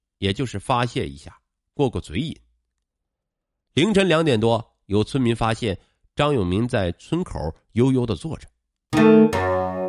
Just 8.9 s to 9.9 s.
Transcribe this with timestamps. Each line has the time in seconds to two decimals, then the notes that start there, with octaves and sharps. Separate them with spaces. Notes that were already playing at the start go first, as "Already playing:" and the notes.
8.93 D#3 A3
9.33 F#2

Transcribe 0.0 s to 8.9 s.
也就是发泄一下，过过嘴瘾。凌晨两点多，有村民发现张永明在村口悠悠的坐着，